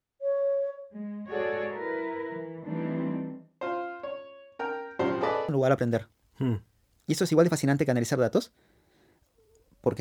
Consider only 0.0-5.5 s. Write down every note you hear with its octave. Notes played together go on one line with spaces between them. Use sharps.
C#5
G#3
G#3 F#4 G#4 A4 C#5 D5
E4 A#4 B4
E3
E3 G3 A3 C4 D4 D#4
F4 C5
C#5
A#4 G5 A#5
A#1 F#2 F3 G4 C5
G#4 A4 B4 D5 D#5 A5